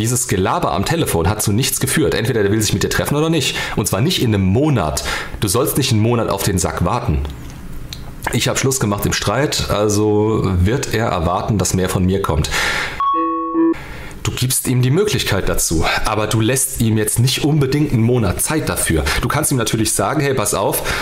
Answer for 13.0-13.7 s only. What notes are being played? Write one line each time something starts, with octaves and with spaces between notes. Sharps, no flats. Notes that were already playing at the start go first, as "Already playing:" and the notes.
Already playing: C#6
E4 B4
E4 B4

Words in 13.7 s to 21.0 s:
Du gibst ihm die Möglichkeit dazu, aber du lässt ihm jetzt nicht unbedingt einen Monat Zeit dafür. Du kannst ihm natürlich sagen, hey, pass auf,